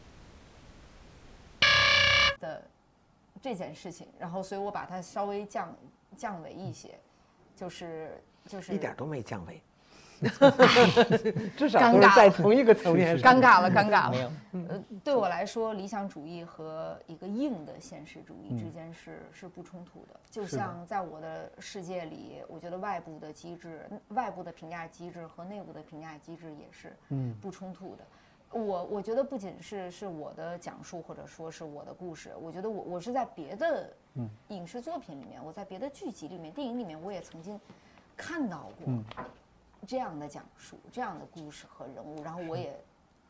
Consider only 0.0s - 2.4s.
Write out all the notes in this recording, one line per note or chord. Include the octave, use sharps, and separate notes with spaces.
C#5 D5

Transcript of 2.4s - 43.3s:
的。这件事情，然后所以我把它稍微降降维一些，就是就是一点都没降维，至少都是在同一个层面上。尴尬了，尴尬 没有了。呃，对我来说，理想主义和一个硬的现实主义之间是是不冲突的。就像在我的世界里，我觉得外部的机制、外部的评价机制和内部的评价机制也是嗯不冲突的。我我觉得不仅是是我的讲述，或者说是我的故事，我觉得我我是在别的嗯影视作品里面，我在别的剧集里面、电影里面，我也曾经看到过嗯这样的讲述、这样的故事和人物，然后我也